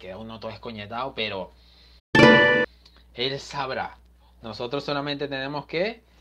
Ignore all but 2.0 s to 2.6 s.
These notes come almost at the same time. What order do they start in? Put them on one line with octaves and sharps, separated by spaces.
A5 D5 B4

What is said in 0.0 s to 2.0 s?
Queda uno todo escoñetado, pero